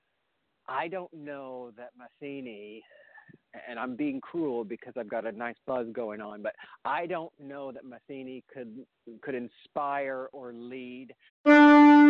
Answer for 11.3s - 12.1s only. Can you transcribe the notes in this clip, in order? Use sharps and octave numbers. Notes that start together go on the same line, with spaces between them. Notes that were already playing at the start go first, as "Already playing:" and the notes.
D4